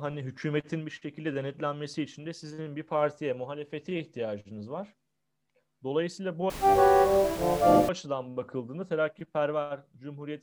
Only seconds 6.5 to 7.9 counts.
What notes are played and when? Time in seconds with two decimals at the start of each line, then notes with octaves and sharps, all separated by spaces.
6.63 G2 G4 G5
6.77 F#4 G4 B4 C#5
7.04 G3
7.23 E4
7.37 D3 F3
7.61 D2 G#2 B2 F3 D5 F5